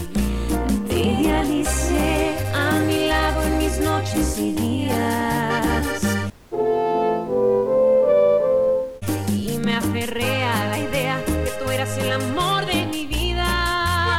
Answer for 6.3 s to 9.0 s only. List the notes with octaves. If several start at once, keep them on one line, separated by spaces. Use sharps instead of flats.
C3 E3 B3 F4 A4
E3 A3 C4
B2 A3 C4 G4 B4
D3 A3 C4 A4 C5
A2 E3 G3 B4 D5
A2 F3 C4 A4 C5